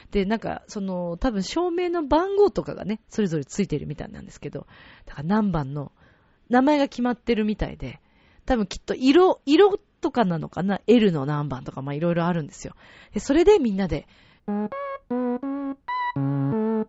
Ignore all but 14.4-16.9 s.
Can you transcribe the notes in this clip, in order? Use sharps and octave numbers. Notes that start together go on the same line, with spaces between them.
G#3
C#5
B3
C#4
B5
C#3
A3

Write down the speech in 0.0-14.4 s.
で、なんか、その、多分照明の番号とかがね、それぞれついてるみたいなんですけど、だから何番の名前が決まってるみたいで、多分きっと色、色とかなのかな ?L の何番とか、まあいろいろあるんですよ。で、それでみんなで